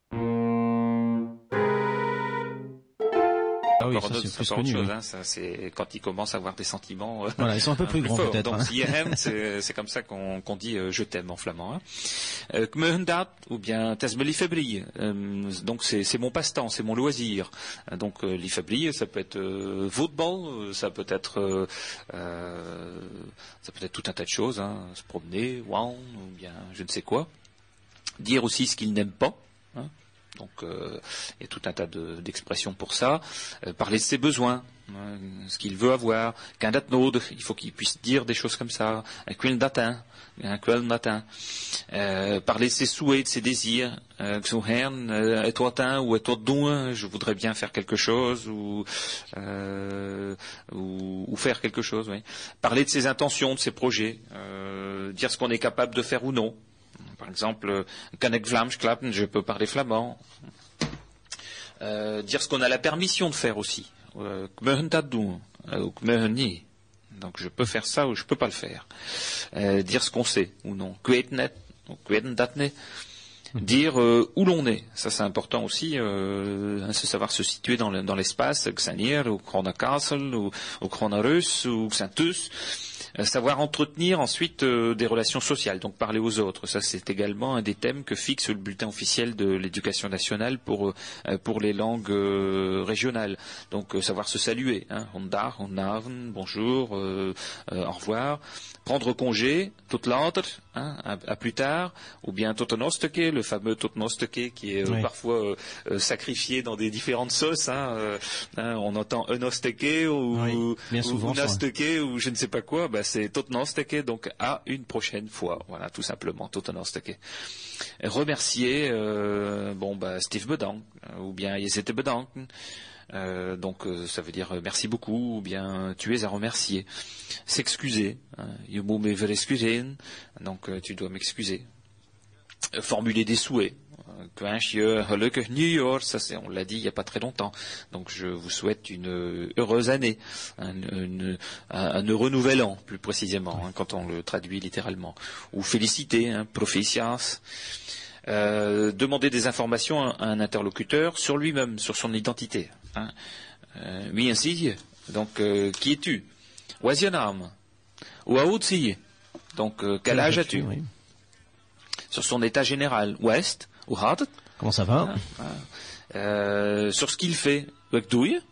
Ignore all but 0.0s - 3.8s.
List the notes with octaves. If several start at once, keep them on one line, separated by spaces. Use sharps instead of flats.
A#2
C3 G#3 G#4 A#4 B4
A4 E5
F4 G4 A4
F5 G5 A#5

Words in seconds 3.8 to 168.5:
ah encore, autre chose. Hein, ça, c'est quand ils commencent à avoir des sentiments. Euh, voilà, ils sont un peu plus grands peut-être. Donc hein. c'est comme ça qu'on qu'on dit euh, je t'aime en flamand. Hein. Euh, ou bien tasmelifabri. Euh, donc c'est mon passe-temps, c'est mon loisir. Donc euh, l'ifabri, ça peut être euh, football, ça peut être ça peut être tout un tas de choses, hein, se promener, wow, ou bien je ne sais quoi? Dire aussi ce qu'il n'aime pas. Hein. Donc euh, il y a tout un tas d'expressions pour ça. Euh, parler de ses besoins, hein, ce qu'il veut avoir. Qu'un node, il faut qu'il puisse dire des choses comme ça. Un quel datin, un quel matin. Euh, parler de ses souhaits, de ses désirs. Euh, toi ou et toi je voudrais bien faire quelque chose ou, ou, ou faire quelque chose. Oui. Parler de ses intentions, de ses projets. dire ce qu'on est capable de faire ou non. Par exemple, kan ik Vlaams klappen, je peux parler flamand. Euh, dire ce qu'on a la permission de faire aussi. Euh, euh, Donc je peux faire ça ou je peux pas le faire. dire ce qu'on sait ou non. Dire euh, où l'on est. Ça c'est important aussi, euh, hein, savoir se situer dans l'espace, Xanir ou Krona Castle ou, ou Krona Russe ou Xantus. Euh, savoir entretenir ensuite des relations sociales, donc parler aux autres. Ça c'est également un des thèmes que fixe le bulletin officiel de l'éducation nationale pour pour les langues régionales. Donc savoir se saluer, hein, bonjour, au revoir, prendre congé, toute l'autre, hein, à, plus tard, ou bien Totonosteke, le fameux Totonosteke qui est euh, parfois euh, euh, sacrifié dans des différentes sauces. Hein, hein, on entend Unosteke ou, ou, Unasteke ou je ne sais pas quoi, bah, c'est Totonosteke, donc à une prochaine fois. Voilà, tout simplement, Totonosteke. Remercier, bon, bah, Steve Bedank, ou bien Yesete Bedank, euh, donc euh, ça veut dire euh, merci beaucoup ou bien tu es à remercier. S'excuser. Hein. Donc tu dois m'excuser. Formuler des souhaits. New York, ça c'est, on l'a dit il n'y a pas très longtemps. Donc je vous souhaite une heureuse année, un, heureux nouvel an plus précisément, hein, quand on le traduit littéralement. Ou féliciter, hein, euh, demander des informations à un interlocuteur sur lui-même, sur son identité. Hein. Euh, oui, ainsi. Donc, euh, qui es-tu? Ou Donc, quel âge as-tu? Sur son état général. West Ou hard. Comment ça va ah, Sur ce qu'il fait.